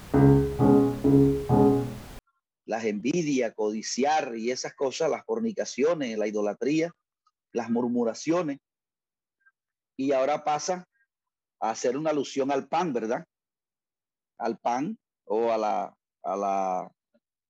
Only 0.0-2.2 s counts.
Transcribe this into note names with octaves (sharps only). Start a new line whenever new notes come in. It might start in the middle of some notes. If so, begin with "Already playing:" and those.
C#2
B2 G#3 C#4
C#2
B2 G#3 C#4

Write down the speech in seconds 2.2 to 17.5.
las envidias, codiciar y esas cosas, las fornicaciones, la idolatría, las murmuraciones. Y ahora pasa a hacer una alusión al pan, ¿verdad? Al pan o a la, a la,